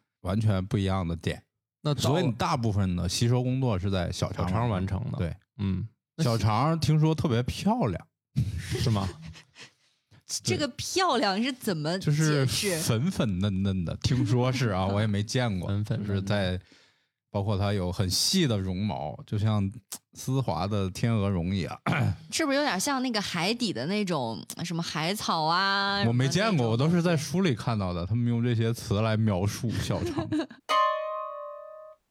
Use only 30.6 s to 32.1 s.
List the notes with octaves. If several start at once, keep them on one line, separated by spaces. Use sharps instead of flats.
D5 D#5 C6 C#6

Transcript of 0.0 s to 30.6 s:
完全不一样的点。那所以你大部分的吸收工作是在小小肠肠完成的，对，嗯，小肠听说特别漂亮，是吗？这个漂亮是怎么就是？粉粉嫩嫩的，听说是啊， 我也没见过，粉粉是在包括它有很细的绒毛，就像丝滑的天鹅绒一样。是不是有点像那个海底的那种什么海草啊？我没见过，我都是在书里看到的，他们用这些词来描述小肠。